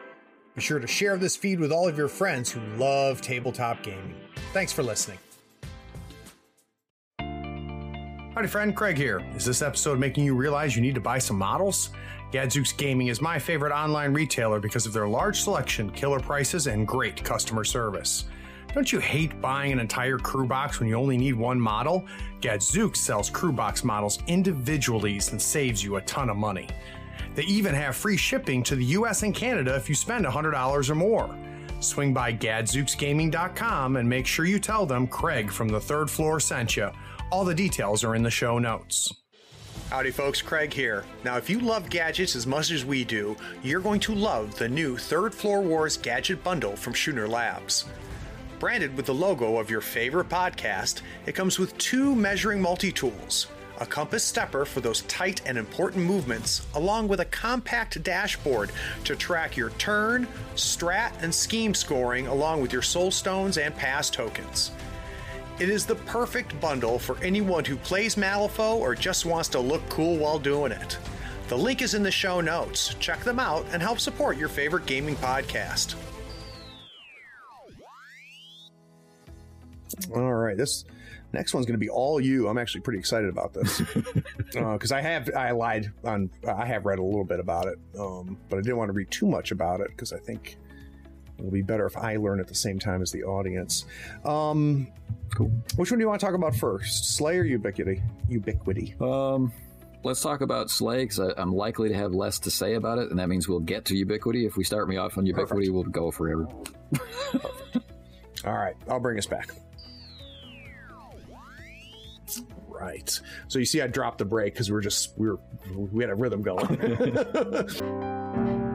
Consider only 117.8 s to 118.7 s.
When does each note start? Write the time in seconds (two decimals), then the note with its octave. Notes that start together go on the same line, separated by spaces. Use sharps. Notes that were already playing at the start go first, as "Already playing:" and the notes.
Already playing: G2 G3 C4 G5
118.02 G5
118.33 C2 A#2 G3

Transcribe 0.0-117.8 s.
Be sure to share this feed with all of your friends who love tabletop gaming. Thanks for listening. Howdy, friend. Craig here. Is this episode making you realize you need to buy some models? Gadzooks Gaming is my favorite online retailer because of their large selection, killer prices, and great customer service. Don't you hate buying an entire crew box when you only need one model? Gadzooks sells crew box models individually and saves you a ton of money. They even have free shipping to the US and Canada if you spend $100 or more. Swing by gadzooksgaming.com and make sure you tell them Craig from the third floor sent you. All the details are in the show notes. Howdy, folks. Craig here. Now, if you love gadgets as much as we do, you're going to love the new Third Floor Wars Gadget Bundle from Schooner Labs. Branded with the logo of your favorite podcast, it comes with two measuring multi tools a compass stepper for those tight and important movements, along with a compact dashboard to track your turn, strat, and scheme scoring, along with your soul stones and pass tokens. It is the perfect bundle for anyone who plays Malifaux or just wants to look cool while doing it. The link is in the show notes. Check them out and help support your favorite gaming podcast. All right, this Next one's going to be all you. I'm actually pretty excited about this because uh, I have I lied on I have read a little bit about it, um, but I didn't want to read too much about it because I think it'll be better if I learn at the same time as the audience. Um, cool. Which one do you want to talk about first, Slay or Ubiquity? Ubiquity. Um, let's talk about Slay because I'm likely to have less to say about it, and that means we'll get to Ubiquity. If we start me off on Ubiquity, Perfect. we'll go forever. All right, I'll bring us back right. So you see, I dropped the break because we are just we were we had a rhythm going. oh.